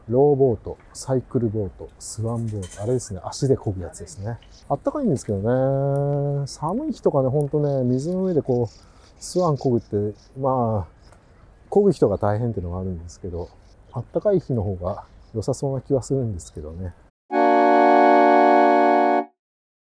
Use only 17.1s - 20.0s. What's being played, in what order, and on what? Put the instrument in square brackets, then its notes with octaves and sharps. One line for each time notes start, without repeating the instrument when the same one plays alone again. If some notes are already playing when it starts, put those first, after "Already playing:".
[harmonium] A#3 D4 F#4 F#5 G#5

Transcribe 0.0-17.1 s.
ローボート、サイクルボート、スワンボート。あれですね。足で漕ぐやつですね。あったかいんですけどね。寒い日とかね、ほんとね、水の上でこう、スワン漕ぐって、まあ、漕ぐ人が大変っていうのがあるんですけど、あったかい日の方が良さそうな気はするんですけどね。